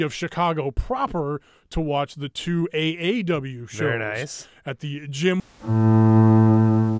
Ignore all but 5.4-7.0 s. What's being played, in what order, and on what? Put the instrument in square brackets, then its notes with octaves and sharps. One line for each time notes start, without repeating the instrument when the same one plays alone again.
[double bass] A2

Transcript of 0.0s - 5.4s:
of Chicago proper to watch the two AAW shows Very nice. at the Jim